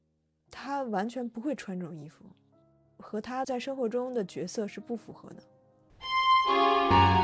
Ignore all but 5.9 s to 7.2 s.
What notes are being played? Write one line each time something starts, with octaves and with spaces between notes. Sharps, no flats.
C6
C#4 F4 G4 G#4 C#6
F#2 F#5 G#5 A#5